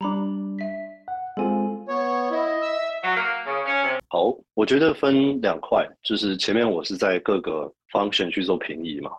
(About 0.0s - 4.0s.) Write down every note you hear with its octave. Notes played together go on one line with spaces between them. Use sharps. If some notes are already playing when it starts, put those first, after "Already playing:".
G3 D4 A#5 B5 D6
E5 B6
F#5
G#3 C4 F4 A4 G#5
B3 C#5
E4 D#5
E5 E6
F#3
A#3
C#3
C#4
C3